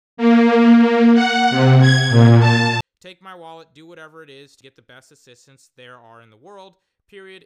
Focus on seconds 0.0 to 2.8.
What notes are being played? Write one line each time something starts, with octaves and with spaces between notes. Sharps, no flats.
A#3
A#3
F#5
C3
G#6
A#2
A5